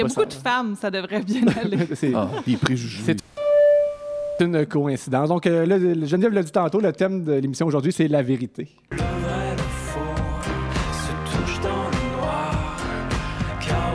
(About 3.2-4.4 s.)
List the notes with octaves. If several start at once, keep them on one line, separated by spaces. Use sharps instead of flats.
D5